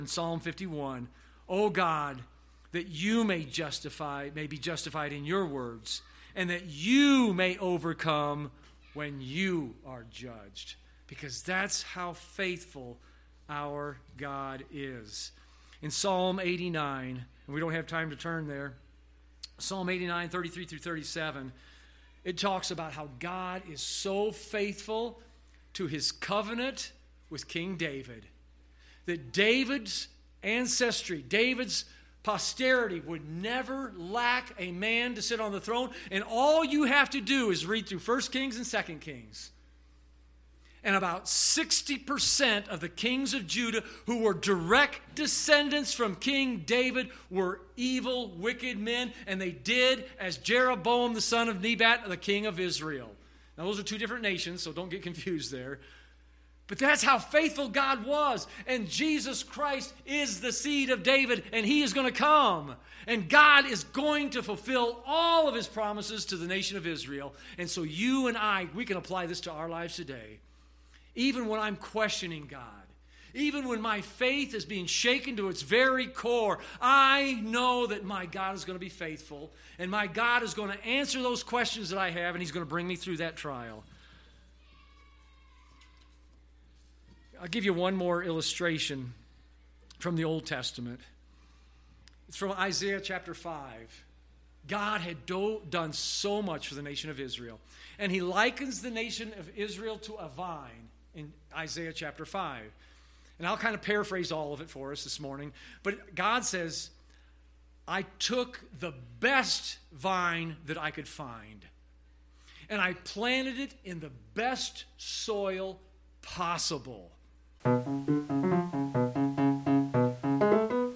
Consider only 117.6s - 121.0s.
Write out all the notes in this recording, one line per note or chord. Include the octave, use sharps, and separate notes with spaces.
B2
C#3
D3
C#3
F#3
F3
C#3
B2
C#3
C#3
C#3
B2
C#3
G#3
A3
B3